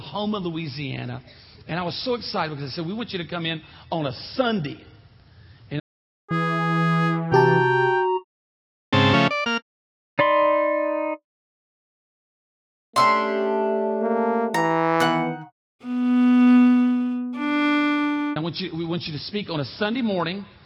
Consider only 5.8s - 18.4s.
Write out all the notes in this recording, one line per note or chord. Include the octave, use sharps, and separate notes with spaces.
E3 G#4
C3 F#4 G4 G5 A5 A#5
G#2 C#3 C4 A5
C#3 F3 A3 C#4
D5
A#3 F6
D#4 D5 B5 C6
A3 C#4 D4 G4 E5 C6
A#3
E3 A#5
D#3 B3 F#5 F#6
B3
D4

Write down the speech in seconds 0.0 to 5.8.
Houma, Louisiana, and I was so excited because I said, We want you to come in on a Sunday. And